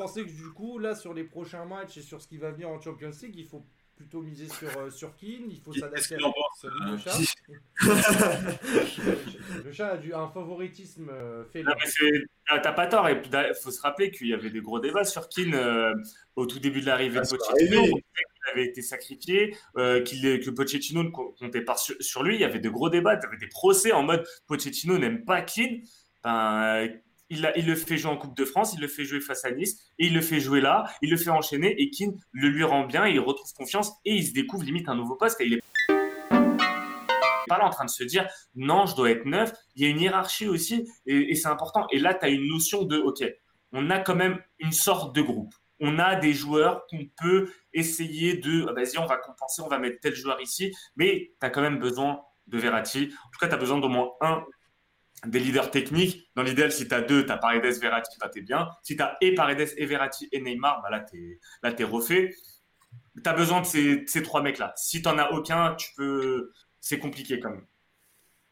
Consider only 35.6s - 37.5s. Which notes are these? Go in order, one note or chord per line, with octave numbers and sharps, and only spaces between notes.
A6 B6
D#4 G4
F#3 G3 A#3 B3 D4
F#5 C#6 D#6 E6 A#6 C7
C5 A#5 F#6
E5 C6 D6 D#6 C7 D7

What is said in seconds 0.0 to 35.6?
pensez que du coup, là, sur les prochains matchs et sur ce qui va venir en Champions League, il faut plutôt miser sur, euh, sur Keane, il faut s'adapter à euh, de chat Le chat a du, un favoritisme euh, ah, T'as pas tort. Et il faut se rappeler qu'il y avait des gros débats sur Keane euh, au tout début de l'arrivée Ah, de Pochettino. arrivé. On disait qu'il avait été sacrifié, euh, que Pochettino ne co- comptait pas sur, sur lui. Il y avait de gros débats, il y avait des procès en mode Pochettino n'aime pas Keane. Ben, euh, il, le fait jouer en Coupe de France, il le fait jouer face à Nice, et il le fait jouer là, il le fait enchaîner, et Keane le lui rend bien, il retrouve confiance, et il se découvre limite un nouveau poste, et il n'est